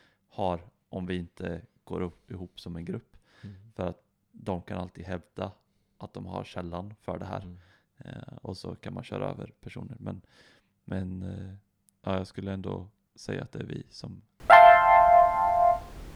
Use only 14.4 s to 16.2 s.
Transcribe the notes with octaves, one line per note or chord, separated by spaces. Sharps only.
E5 F5 G5 A5 C6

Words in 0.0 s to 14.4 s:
har om vi inte går upp, ihop som en grupp. Mm. För att de kan alltid hävda att de har källan för det här. Mm. Eh, och så kan man köra över personer. Men, men eh, ja, jag skulle ändå säga att det är vi som